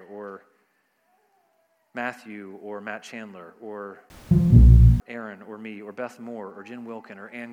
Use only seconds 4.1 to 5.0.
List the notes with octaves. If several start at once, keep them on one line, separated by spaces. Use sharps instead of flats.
F3
B1 A#2 F3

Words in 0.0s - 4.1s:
or Matthew or Matt Chandler or